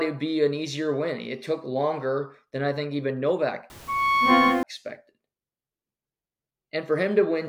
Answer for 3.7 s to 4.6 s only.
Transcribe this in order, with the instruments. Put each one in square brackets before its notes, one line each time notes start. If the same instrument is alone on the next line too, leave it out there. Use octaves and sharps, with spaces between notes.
[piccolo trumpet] C#6
[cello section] B3 C4 F4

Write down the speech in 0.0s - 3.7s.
it would be an easier win. It took longer than I think even Novak